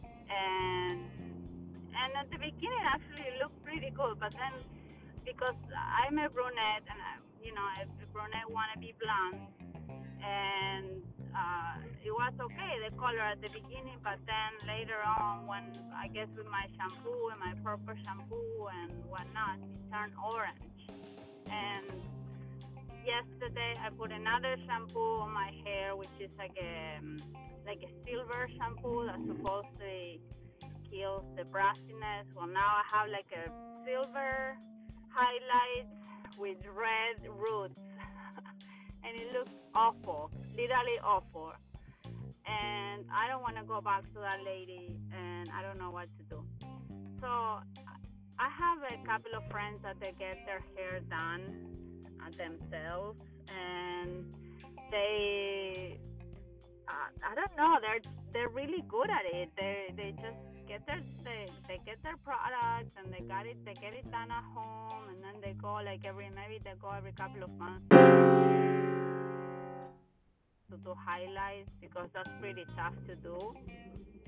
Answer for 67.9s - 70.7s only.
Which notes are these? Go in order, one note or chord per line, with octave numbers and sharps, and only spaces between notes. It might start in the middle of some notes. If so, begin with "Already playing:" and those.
C#3 F#3 C4 G4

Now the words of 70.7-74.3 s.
to do highlights because that's pretty tough to do